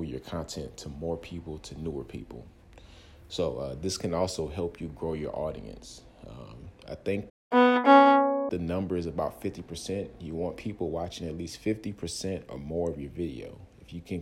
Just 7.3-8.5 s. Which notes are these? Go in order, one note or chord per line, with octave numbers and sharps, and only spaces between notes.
B3
C#4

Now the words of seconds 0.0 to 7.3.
your content to more people, to newer people. So uh, this can also help you grow your audience. Um, I think